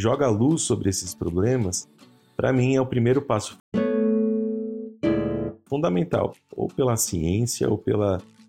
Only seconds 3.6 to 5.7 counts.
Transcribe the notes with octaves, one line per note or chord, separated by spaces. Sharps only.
A3 B3 C#5
D2 A#2 G#3 E4 D5